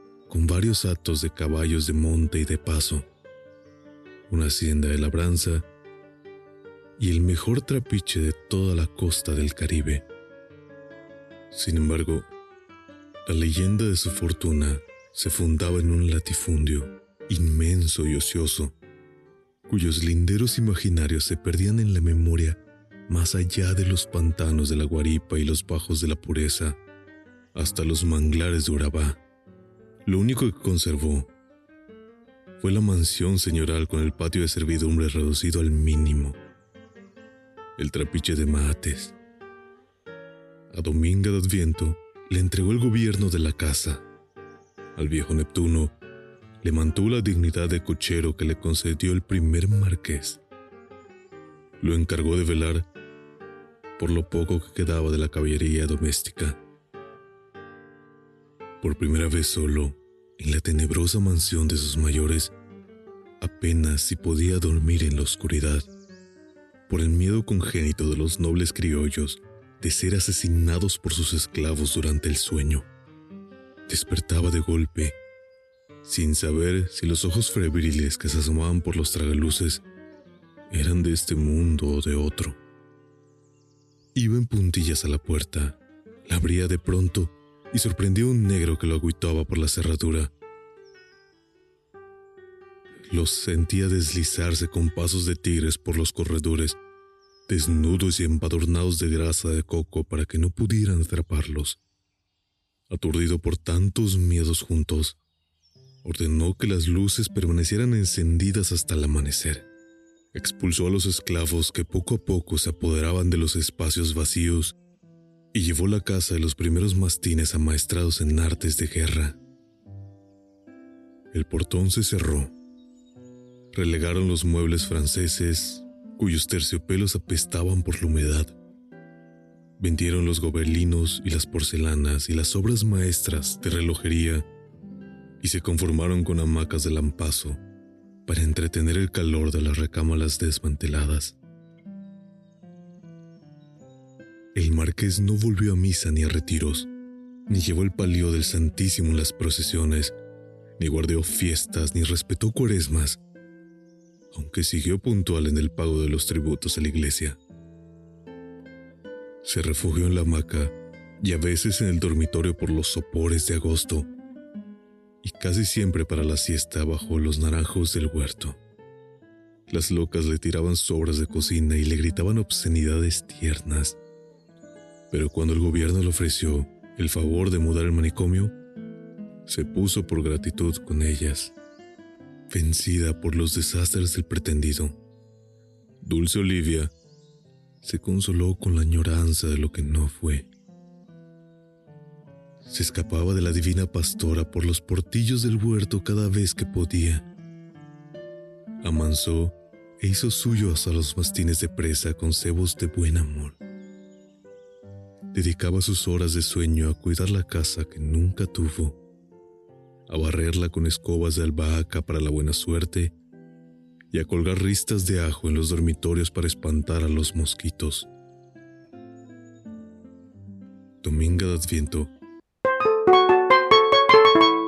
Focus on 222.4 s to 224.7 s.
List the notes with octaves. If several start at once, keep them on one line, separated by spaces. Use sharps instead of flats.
C5
A4 D#6
F#4
C#6
F#4 A5
C5 C6
A4 C#6
C#5 C#6
A4 C6
C#6
E4
C#6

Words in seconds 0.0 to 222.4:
con varios atos de caballos de monte y de paso, una hacienda de labranza y el mejor trapiche de toda la costa del Caribe. Sin embargo, la leyenda de su fortuna se fundaba en un latifundio inmenso y ocioso, cuyos linderos imaginarios se perdían en la memoria más allá de los pantanos de la guaripa y los bajos de la pureza, hasta los manglares de Urabá. Lo único que conservó fue la mansión señoral con el patio de servidumbre reducido al mínimo, el trapiche de mates. A Dominga de Adviento le entregó el gobierno de la casa. Al viejo Neptuno le mantuvo la dignidad de cochero que le concedió el primer marqués. Lo encargó de velar por lo poco que quedaba de la caballería doméstica. Por primera vez solo, en la tenebrosa mansión de sus mayores, apenas si podía dormir en la oscuridad, por el miedo congénito de los nobles criollos de ser asesinados por sus esclavos durante el sueño. Despertaba de golpe, sin saber si los ojos febriles que se asomaban por los tragaluces eran de este mundo o de otro. Iba en puntillas a la puerta, la abría de pronto y sorprendió un negro que lo agüitaba por la cerradura. Los sentía deslizarse con pasos de tigres por los corredores desnudos y empadornados de grasa de coco para que no pudieran atraparlos. Aturdido por tantos miedos juntos, ordenó que las luces permanecieran encendidas hasta el amanecer. Expulsó a los esclavos que poco a poco se apoderaban de los espacios vacíos y llevó la casa de los primeros mastines amaestrados en artes de guerra. El portón se cerró. Relegaron los muebles franceses cuyos terciopelos apestaban por la humedad. Vendieron los gobelinos y las porcelanas y las obras maestras de relojería y se conformaron con hamacas de lampazo para entretener el calor de las recámaras desmanteladas. El marqués no volvió a misa ni a retiros, ni llevó el palio del Santísimo en las procesiones, ni guardó fiestas, ni respetó cuaresmas, aunque siguió puntual en el pago de los tributos a la iglesia. Se refugió en la hamaca y a veces en el dormitorio por los sopores de agosto, y casi siempre para la siesta bajo los naranjos del huerto. Las locas le tiraban sobras de cocina y le gritaban obscenidades tiernas. Pero cuando el gobierno le ofreció el favor de mudar el manicomio, se puso por gratitud con ellas vencida por los desastres del pretendido. Dulce Olivia se consoló con la añoranza de lo que no fue. Se escapaba de la divina pastora por los portillos del huerto cada vez que podía. Amansó e hizo suyo hasta los mastines de presa con cebos de buen amor. Dedicaba sus horas de sueño a cuidar la casa que nunca tuvo a barrerla con escobas de albahaca para la buena suerte y a colgar ristas de ajo en los dormitorios para espantar a los mosquitos. Dominga de Adviento,